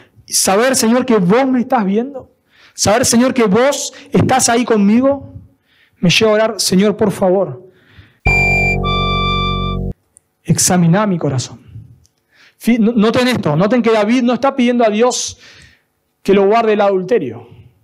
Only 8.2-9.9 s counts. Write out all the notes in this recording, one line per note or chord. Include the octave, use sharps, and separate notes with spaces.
F#1 C3 D7
D6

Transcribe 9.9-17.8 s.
examiná mi corazón. Noten esto, noten que David no está pidiendo a Dios que lo guarde el adulterio.